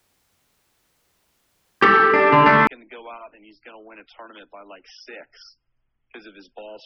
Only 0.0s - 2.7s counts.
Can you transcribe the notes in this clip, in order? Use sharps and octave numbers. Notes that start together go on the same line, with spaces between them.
G4 A4
D4
D3
A3 D4